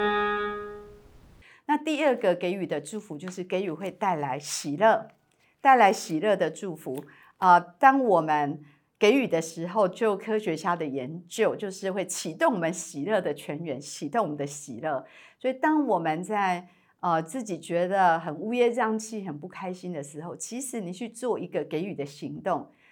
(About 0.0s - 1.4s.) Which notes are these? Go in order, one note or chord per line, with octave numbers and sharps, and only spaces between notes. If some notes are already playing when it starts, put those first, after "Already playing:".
Already playing: G#3